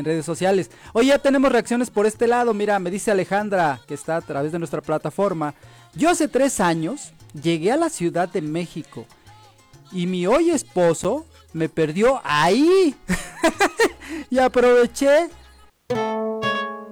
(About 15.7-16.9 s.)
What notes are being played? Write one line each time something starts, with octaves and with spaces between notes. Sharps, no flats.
B3
A3 A4
G#3 C#5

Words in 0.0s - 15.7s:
redes sociales. Hoy ya tenemos reacciones por este lado, mira, me dice Alejandra que está a través de nuestra plataforma. Yo hace tres años llegué a la Ciudad de México y mi hoy esposo me perdió ahí. y aproveché